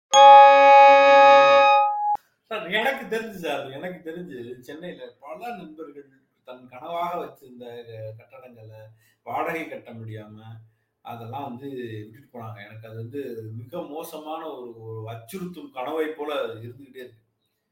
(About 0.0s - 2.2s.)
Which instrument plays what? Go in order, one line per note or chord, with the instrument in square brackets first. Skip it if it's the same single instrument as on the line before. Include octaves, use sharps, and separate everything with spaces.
[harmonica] C#5 D#6 [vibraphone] G#5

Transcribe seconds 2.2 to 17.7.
சார் எனக்கு தெரிஞ்சு சார் எனக்கு தெரிஞ்சு சென்னையில பல நண்பர்கள் தன் கனவாக வச்சிருந்த கட்டடங்களை வாடகை கட்ட முடியாம அதெல்லாம் வந்து விட்டுட்டு போனாங்க. எனக்கு அது வந்து மிக மோசமான ஒரு ஒரு அச்சுறுத்தும் கனவை போல இருந்துகிட்டே இருக்கு.